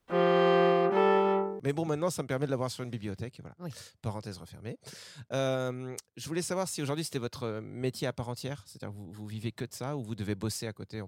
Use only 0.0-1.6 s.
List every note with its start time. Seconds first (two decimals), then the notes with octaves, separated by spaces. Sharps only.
0.11 F3 G4
0.92 G3 A4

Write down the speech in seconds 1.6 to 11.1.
Mais bon maintenant ça me permet de l'avoir sur une bibliothèque voilà. Oui. parenthèse refermée. Euh, je voulais savoir si aujourd'hui c'était votre métier à part entière? C'est-à-dire que vous, vous vivez que de ça ou vous devez bosser à côté en